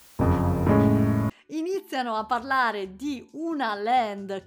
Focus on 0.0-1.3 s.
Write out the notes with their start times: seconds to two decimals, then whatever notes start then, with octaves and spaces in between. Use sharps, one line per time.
0.19 F#1 F2 C#3
0.66 A2 G#3 C#4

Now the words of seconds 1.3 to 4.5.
Iniziano a parlare di una land